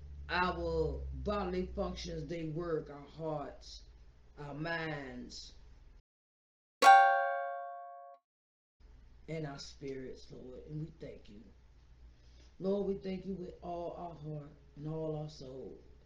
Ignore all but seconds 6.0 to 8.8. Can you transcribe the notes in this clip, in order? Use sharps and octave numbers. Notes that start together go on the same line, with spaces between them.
C#5 F5 G5